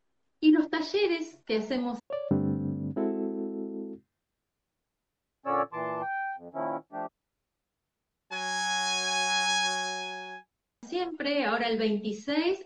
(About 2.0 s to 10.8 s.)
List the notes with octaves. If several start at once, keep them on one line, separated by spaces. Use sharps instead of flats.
C#5 D5
G2 D3 G3 A3 C4 D4
G#3 C4 E4 F#4 A4
A#2 D3 C#4 C#5 D5 E6
A#2 E3 A5 C6 D6
G5
F2
A#2 D#3 F3 C#4 E4
F3 A3 D4 G4
F#3 G#5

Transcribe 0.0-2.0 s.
y los talleres que hacemos